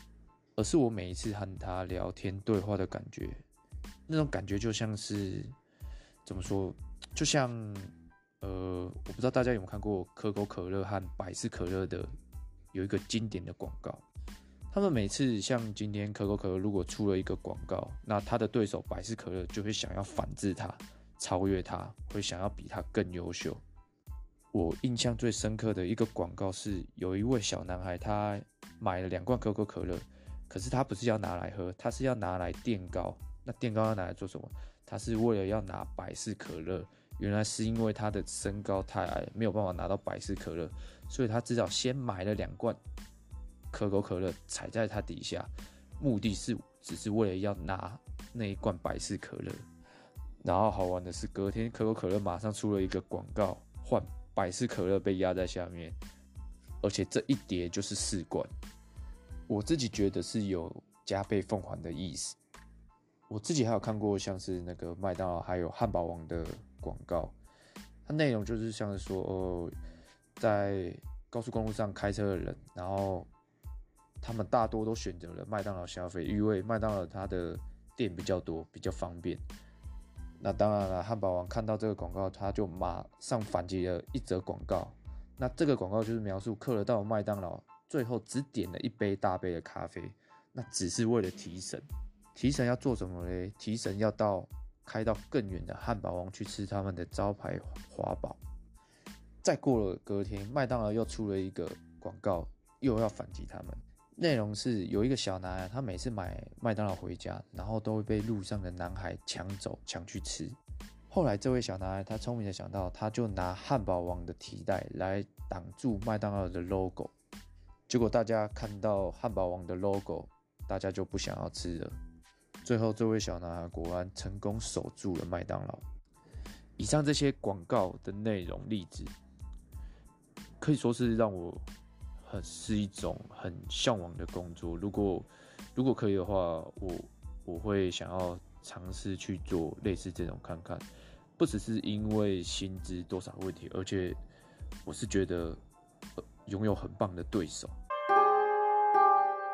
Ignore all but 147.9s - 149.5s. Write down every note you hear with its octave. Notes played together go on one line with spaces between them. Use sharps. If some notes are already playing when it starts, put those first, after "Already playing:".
Already playing: C5 D5
G4
G#4
G4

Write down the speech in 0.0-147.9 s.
而是我每一次和他聊天对话的感觉，那种感觉就像是怎么说？就像呃，我不知道大家有没有看过可口可乐和百事可乐的有一个经典的广告。他们每次像今天可口可乐如果出了一个广告，那他的对手百事可乐就会想要反制他，超越他，会想要比他更优秀。我印象最深刻的一个广告是，有一位小男孩，他买了两罐可口可乐，可是他不是要拿来喝，他是要拿来垫高。那垫高要拿来做什么？他是为了要拿百事可乐。原来是因为他的身高太矮，没有办法拿到百事可乐，所以他至少先买了两罐。可口可乐踩在他底下，目的是只是为了要拿那一罐百事可乐。然后好玩的是，隔天可口可乐马上出了一个广告，换百事可乐被压在下面，而且这一叠就是四罐。我自己觉得是有加倍奉还的意思。我自己还有看过像是那个麦当劳还有汉堡王的广告，它内容就是像是说，哦，在高速公路上开车的人，然后。他们大多都选择了麦当劳消费，因为麦当劳它的店比较多，比较方便。那当然了，汉堡王看到这个广告，他就马上反击了一则广告。那这个广告就是描述客人到麦当劳，最后只点了一杯大杯的咖啡，那只是为了提神。提神要做什么嘞？提神要到开到更远的汉堡王去吃他们的招牌华堡。再过了隔天，麦当劳又出了一个广告，又要反击他们。内容是有一个小男孩，他每次买麦当劳回家，然后都会被路上的男孩抢走、抢去吃。后来这位小男孩他聪明的想到，他就拿汉堡王的提袋来挡住麦当劳的 logo，结果大家看到汉堡王的 logo，大家就不想要吃了。最后这位小男孩果然成功守住了麦当劳。以上这些广告的内容例子，可以说是让我很是一种很向往的工作。如果如果可以的话，我我会想要尝试去做类似这种看看。不只是因为薪资多少问题，而且我是觉得拥有很棒的对手，